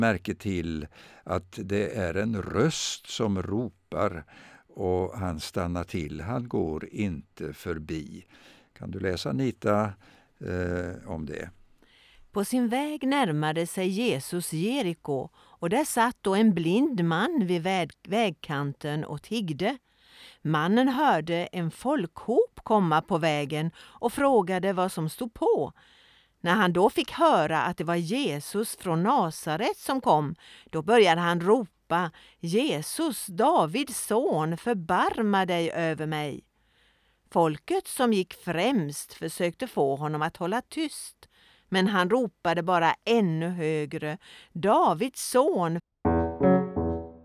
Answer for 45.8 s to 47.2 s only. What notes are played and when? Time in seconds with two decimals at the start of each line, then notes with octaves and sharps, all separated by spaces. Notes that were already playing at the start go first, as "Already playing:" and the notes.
46.05 E2
46.40 C#3 F#3
46.76 E2